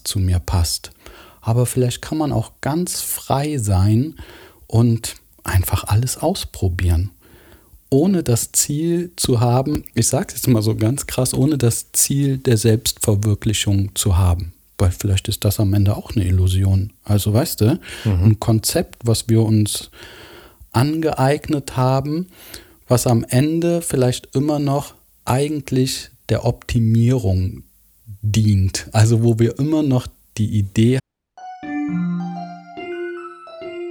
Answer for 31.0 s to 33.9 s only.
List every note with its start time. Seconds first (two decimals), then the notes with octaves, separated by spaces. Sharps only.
31.38 F#5
31.63 D4
31.88 F3
32.20 G5
32.36 F5
32.77 F4
32.92 F#6
33.17 E6
33.47 E5
33.62 F4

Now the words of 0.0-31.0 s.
zu mir passt. Aber vielleicht kann man auch ganz frei sein und einfach alles ausprobieren. Ohne das Ziel zu haben, ich sage es jetzt mal so ganz krass, ohne das Ziel der Selbstverwirklichung zu haben. Weil vielleicht ist das am Ende auch eine Illusion. Also weißt du, mhm. ein Konzept, was wir uns angeeignet haben, was am Ende vielleicht immer noch eigentlich der Optimierung dient. Also wo wir immer noch die Idee